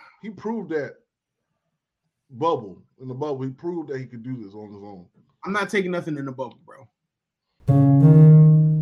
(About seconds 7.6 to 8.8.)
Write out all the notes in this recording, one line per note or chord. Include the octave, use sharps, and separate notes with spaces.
C#3
D#3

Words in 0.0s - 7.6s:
He proved that bubble in the bubble. He proved that he could do this on his own. I'm not taking nothing in the bubble, bro.